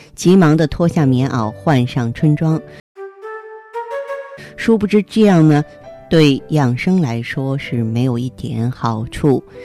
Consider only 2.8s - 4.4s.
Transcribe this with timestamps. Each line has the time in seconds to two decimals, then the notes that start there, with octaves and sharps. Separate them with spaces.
2.96 G4
3.22 A4
3.74 A#4
3.91 C#5
4.08 C#5